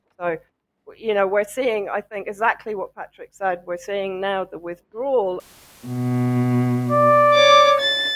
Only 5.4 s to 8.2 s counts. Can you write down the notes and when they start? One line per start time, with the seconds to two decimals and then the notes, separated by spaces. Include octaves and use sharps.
5.86 B2
6.90 D5
7.32 C#5 D6
7.78 A6